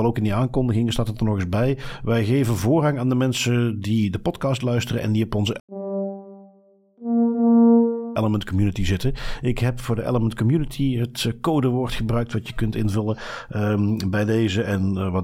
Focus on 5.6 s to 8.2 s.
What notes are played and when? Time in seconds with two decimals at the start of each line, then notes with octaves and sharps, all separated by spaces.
5.71 G3
7.00 A#3
7.32 A#3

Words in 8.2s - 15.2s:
Element Community zitten. Ik heb voor de Element Community het codewoord gebruikt wat je kunt invullen um, bij deze. En wat